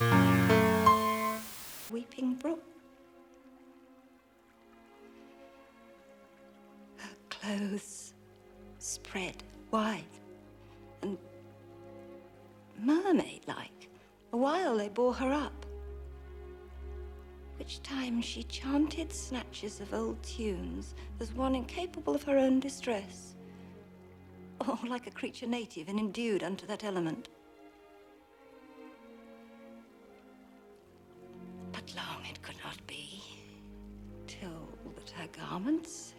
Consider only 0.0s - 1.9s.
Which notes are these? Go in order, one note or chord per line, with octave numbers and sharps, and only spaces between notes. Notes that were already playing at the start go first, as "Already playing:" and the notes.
Already playing: A#2 D6
F#2
A3
C6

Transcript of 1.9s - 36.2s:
weeping brook. Her clothes spread wide and mermaid-like, a while they bore her up. Which time she chanted snatches of old tunes as one incapable of her own distress, or like a creature native and endued unto that element. Garments,